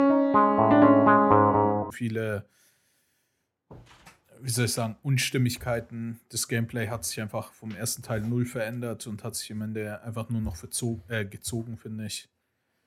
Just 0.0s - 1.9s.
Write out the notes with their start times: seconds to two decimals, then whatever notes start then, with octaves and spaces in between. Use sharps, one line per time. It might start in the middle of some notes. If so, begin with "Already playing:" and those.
Already playing: C#4
0.10 D#4
0.34 G#3
0.58 A2
0.71 D4
0.82 G#3 C#4
1.06 G#3
1.31 G#2
1.54 G#2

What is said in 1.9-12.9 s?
viele, wie soll ich sagen, Unstimmigkeiten. Das Gameplay hat sich einfach vom ersten Teil null verändert und hat sich am Ende einfach nur noch äh, gezogen, finde ich.